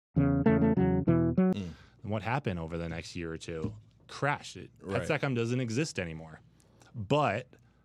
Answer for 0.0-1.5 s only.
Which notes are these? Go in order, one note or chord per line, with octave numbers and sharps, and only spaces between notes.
E2 C#3
E2 C#3 A3
A3
E2 C#3 F#3
E2 B2 E3
F#3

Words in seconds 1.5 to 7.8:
Mm. And what happened over the next year or two? Crashed it. Right. Pets.com doesn't exist anymore. But